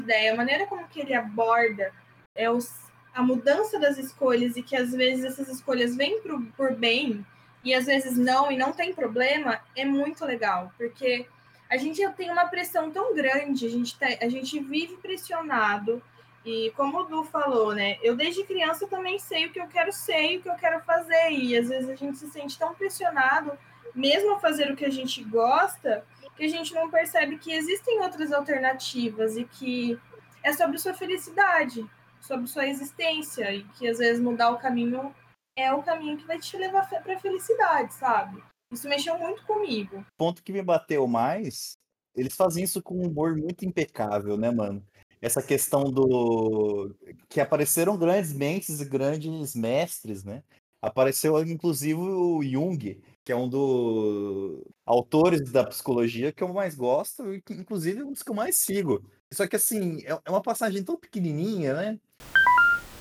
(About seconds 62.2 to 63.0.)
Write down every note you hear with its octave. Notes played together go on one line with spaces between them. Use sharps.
G6
B5
F6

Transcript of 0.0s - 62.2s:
ideia. A maneira como que ele aborda é os, a mudança das escolhas e que às vezes essas escolhas vêm pro, por bem e às vezes não e não tem problema é muito legal, porque a gente tem uma pressão tão grande, a gente, tá, a gente vive pressionado, e como o Du falou, né? Eu desde criança também sei o que eu quero ser e o que eu quero fazer. E às vezes a gente se sente tão pressionado, mesmo a fazer o que a gente gosta, que a gente não percebe que existem outras alternativas e que é sobre sua felicidade, sobre sua existência, e que às vezes mudar o caminho é o caminho que vai te levar para a felicidade, sabe? Isso mexeu muito comigo. O ponto que me bateu mais, eles fazem isso com um humor muito impecável, né, mano? essa questão do que apareceram grandes mentes e grandes mestres, né? Apareceu inclusive o Jung, que é um dos autores da psicologia que eu mais gosto e inclusive um dos que eu mais sigo. Só que assim, é, é uma passagem tão pequenininha, né?